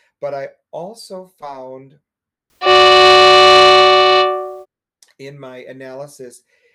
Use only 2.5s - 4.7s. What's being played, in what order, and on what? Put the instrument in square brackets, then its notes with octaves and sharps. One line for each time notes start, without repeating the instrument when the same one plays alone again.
[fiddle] F#4 D5